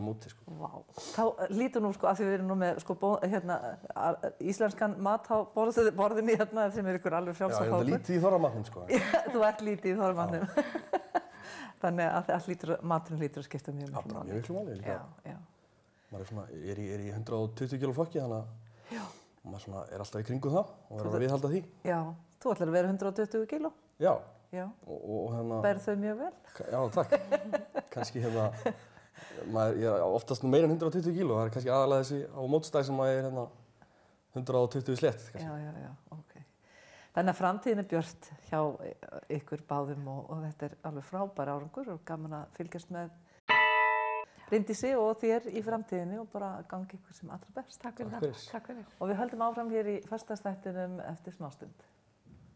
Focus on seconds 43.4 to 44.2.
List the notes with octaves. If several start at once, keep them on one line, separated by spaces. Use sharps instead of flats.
A4 D#5 A5 B5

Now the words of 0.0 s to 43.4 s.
móti sko. Vá. Þá lítur nú sko, að því við erum nú með sko, bó, hérna, íslenskan mat á borðinni hérna sem er ykkur alveg Já, frjálsa ég er lítið í þorramatnum sko. Þú ert lítið í þormannum. Þannig að allt lítur, maturinn lítur að skipta mjög Já, miklu bara máli. mjög miklu máli líka. Já, já. Maður er svona, er í, er í 120 kíló flokki þannig að Já. maður svona er alltaf í kringum það og verður að viðhalda því. Já, þú ætlar að vera 120 kíló. Já, Já. og, og, og hérna... Berð þau mjög vel. Já, takk. kannski hérna, maður, ég er oftast nú meira en 120 kíló, það er kannski aðalega þessi á mótstæð sem maður er hérna 120 slett. Já, já, já, ok. Þannig að framtíðin er björt hjá ykkur báðum og, og þetta er alveg frábær árangur og gaman að fylgjast með